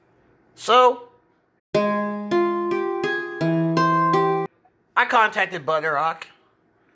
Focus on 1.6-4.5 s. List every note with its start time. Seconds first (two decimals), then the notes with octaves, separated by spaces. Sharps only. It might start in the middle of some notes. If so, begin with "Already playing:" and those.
1.75 G#3
2.31 F4
2.71 G4
3.04 G#4
3.41 E3
3.77 C5
4.13 G4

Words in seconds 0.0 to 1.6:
So,